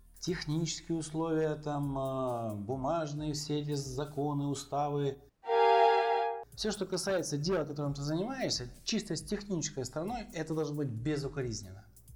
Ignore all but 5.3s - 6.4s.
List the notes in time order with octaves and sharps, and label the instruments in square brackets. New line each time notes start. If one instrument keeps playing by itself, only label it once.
[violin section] G4 A#4 F5 G#5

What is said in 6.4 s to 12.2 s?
Все, что касается дела, которым ты занимаешься, чисто с технической стороной, это должно быть безукоризненно.